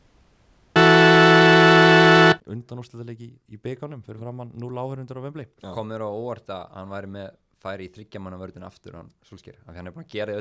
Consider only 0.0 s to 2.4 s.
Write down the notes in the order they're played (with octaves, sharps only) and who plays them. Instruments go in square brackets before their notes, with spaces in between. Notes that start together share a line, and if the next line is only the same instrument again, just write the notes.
[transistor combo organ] E3 F#4 A4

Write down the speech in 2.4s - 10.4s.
undanúrslutaleiki í beikanum fyrir framann 0 áhörundur á Vembli Já. kom mér á óvart að hann væri með færi í þryggjamanna vörðin aftur hann Solskjær, af því hann er búin að gera í